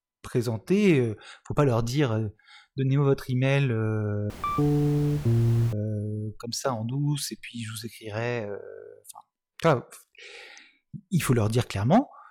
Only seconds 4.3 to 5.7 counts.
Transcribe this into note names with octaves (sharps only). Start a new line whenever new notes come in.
D6
D3
A#2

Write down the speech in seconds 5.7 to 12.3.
comme ça en douce et puis je vous écrirai. Enfin, il faut leur dire clairement